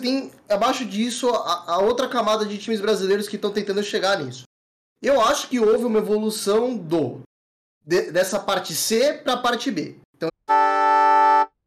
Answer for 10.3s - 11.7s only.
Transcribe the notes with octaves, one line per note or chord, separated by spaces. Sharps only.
D4 G4 A4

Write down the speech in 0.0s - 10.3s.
tem, abaixo disso, a, a outra camada de times brasileiros que estão tentando chegar nisso. Eu acho que houve uma evolução do de, dessa parte C para a parte B. Então